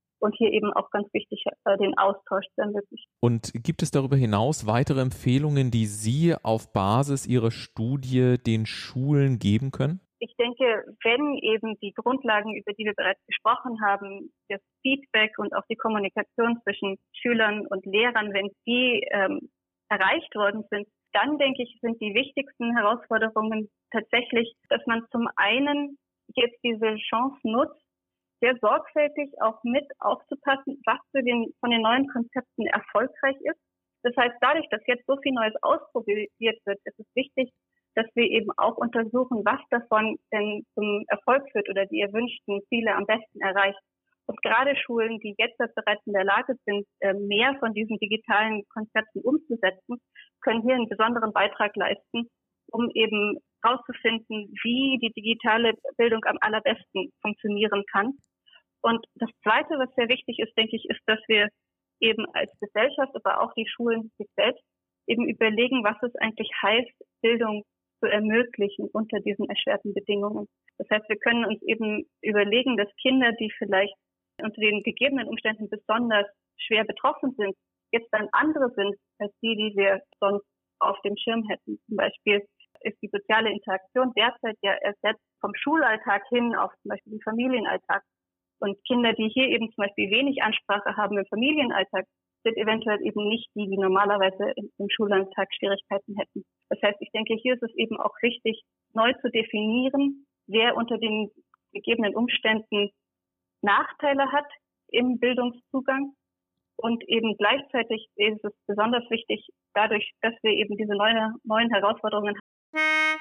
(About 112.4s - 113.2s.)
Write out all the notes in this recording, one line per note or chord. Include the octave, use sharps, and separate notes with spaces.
D#4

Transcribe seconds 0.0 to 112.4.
und hier eben auch ganz wichtig äh, den Austausch zu ermöglichen. Und gibt es darüber hinaus weitere Empfehlungen, die Sie auf Basis Ihrer Studie den Schulen geben können? Ich denke, wenn eben die Grundlagen, über die wir bereits gesprochen haben, das Feedback und auch die Kommunikation zwischen Schülern und Lehrern, wenn die ähm, erreicht worden sind, dann denke ich, sind die wichtigsten Herausforderungen tatsächlich, dass man zum einen jetzt diese Chance nutzt, sehr sorgfältig auch mit aufzupassen, was für den, von den neuen Konzepten erfolgreich ist. Das heißt, dadurch, dass jetzt so viel Neues ausprobiert wird, ist es wichtig, dass wir eben auch untersuchen, was davon denn zum Erfolg führt oder die erwünschten Ziele am besten erreicht. Und gerade Schulen, die jetzt bereits in der Lage sind, äh, mehr von diesen digitalen Konzepten umzusetzen, können hier einen besonderen Beitrag leisten, um eben herauszufinden, wie die digitale Bildung am allerbesten funktionieren kann. Und das Zweite, was sehr wichtig ist, denke ich, ist, dass wir eben als Gesellschaft, aber auch die Schulen sich selbst eben überlegen, was es eigentlich heißt, Bildung zu ermöglichen unter diesen erschwerten Bedingungen. Das heißt, wir können uns eben überlegen, dass Kinder, die vielleicht unter den gegebenen Umständen besonders schwer betroffen sind, jetzt dann andere sind als die, die wir sonst auf dem Schirm hätten. Zum Beispiel ist die soziale Interaktion derzeit ja ersetzt vom Schulalltag hin auf zum Beispiel den Familienalltag. Und Kinder, die hier eben zum Beispiel wenig Ansprache haben im Familienalltag, sind eventuell eben nicht die, die normalerweise im Schulalltag Schwierigkeiten hätten. Das heißt, ich denke, hier ist es eben auch wichtig, neu zu definieren, wer unter den gegebenen Umständen Nachteile hat im Bildungszugang. Und eben gleichzeitig ist es besonders wichtig, dadurch, dass wir eben diese neue, neuen Herausforderungen